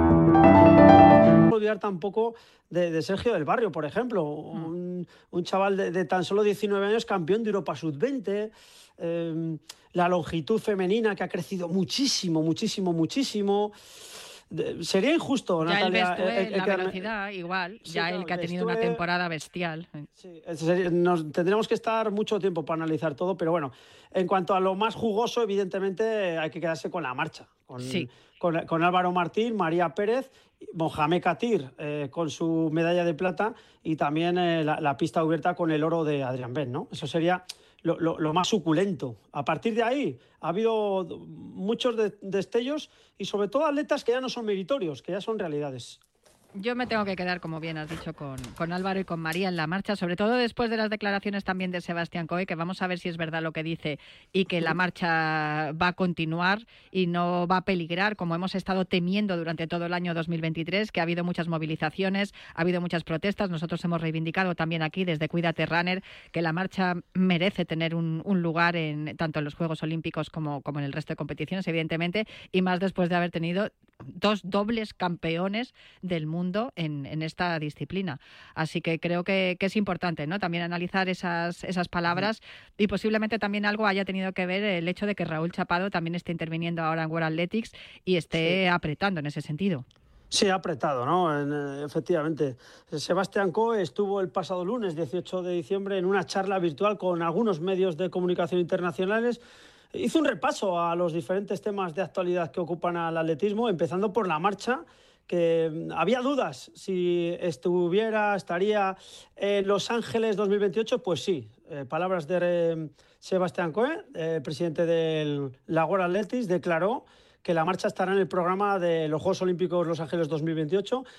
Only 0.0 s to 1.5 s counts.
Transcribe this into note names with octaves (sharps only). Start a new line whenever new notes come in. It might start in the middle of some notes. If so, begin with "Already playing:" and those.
Already playing: E2 E3
E2
E3
G5
G2 E5
A5
E3
E5
G2 D5
G5
E3 E5
A2 D5
E3